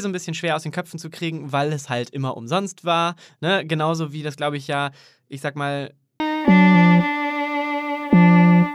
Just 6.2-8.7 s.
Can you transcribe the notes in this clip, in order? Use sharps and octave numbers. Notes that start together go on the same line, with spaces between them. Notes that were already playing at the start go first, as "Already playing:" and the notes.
Already playing: D#4
F#3 D4
F3
D4
F3 D4